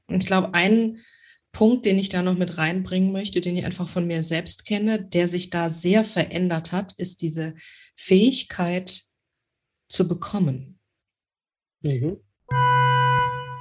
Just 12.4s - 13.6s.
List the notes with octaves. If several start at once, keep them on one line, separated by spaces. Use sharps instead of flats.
C3 B4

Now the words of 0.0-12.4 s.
Und ich glaube, ein Punkt, den ich da noch mit reinbringen möchte, den ich einfach von mir selbst kenne, der sich da sehr verändert hat, ist diese Fähigkeit zu bekommen. Mhm.